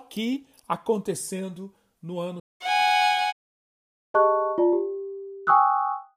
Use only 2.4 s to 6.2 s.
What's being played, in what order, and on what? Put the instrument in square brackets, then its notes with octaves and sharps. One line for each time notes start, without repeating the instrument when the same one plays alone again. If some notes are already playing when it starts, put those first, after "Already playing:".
[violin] F#5 G#5
[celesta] G4 G#4 D#5 A5 C#6 F#6
F4 D5 A5
G4
G5 G#5 C#6 D#6 E6 F#6